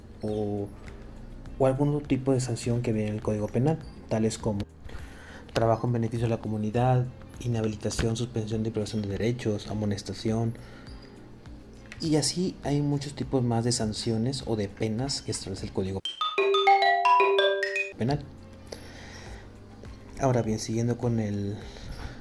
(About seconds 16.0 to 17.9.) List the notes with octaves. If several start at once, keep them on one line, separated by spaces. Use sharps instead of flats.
G7
D#6
G4
D#6
G5
F5
B5
G4
D5
A#6
D#7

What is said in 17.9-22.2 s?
Penal. Ahora bien, siguiendo con el